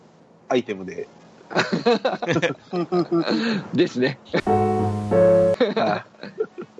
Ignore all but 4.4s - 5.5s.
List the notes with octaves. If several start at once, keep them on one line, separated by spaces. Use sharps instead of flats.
G#2 F#4 A4
G#2
F3 A4 C#5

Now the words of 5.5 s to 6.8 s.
は